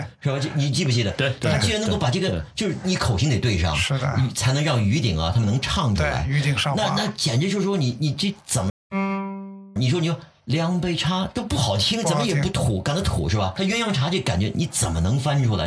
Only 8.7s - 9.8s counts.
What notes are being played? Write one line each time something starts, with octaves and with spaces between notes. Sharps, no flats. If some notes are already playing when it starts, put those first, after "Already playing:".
G3